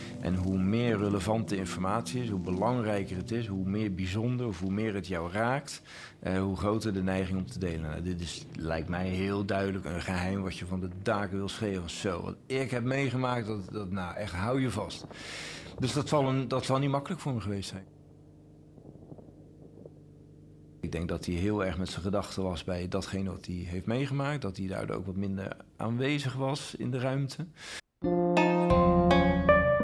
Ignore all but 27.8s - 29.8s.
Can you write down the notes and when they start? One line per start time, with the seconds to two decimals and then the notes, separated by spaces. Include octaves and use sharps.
28.04 F3 D4
28.37 D#4 A5
28.70 F1 D#2 F#3 C4
29.11 C#4
29.49 D5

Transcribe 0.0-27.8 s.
En hoe meer relevante informatie is, hoe belangrijker het is, hoe meer bijzonder of hoe meer het jou raakt, eh, hoe groter de neiging om te delen. Nou, dit is, lijkt mij heel duidelijk een geheim wat je van de daken wil schreeuwen. Zo, wat ik heb meegemaakt, dat, dat nou echt hou je vast. Dus dat zal, een, dat zal niet makkelijk voor me geweest zijn. Ik denk dat hij heel erg met zijn gedachten was bij datgene wat hij heeft meegemaakt. Dat hij daardoor ook wat minder aanwezig was in de ruimte.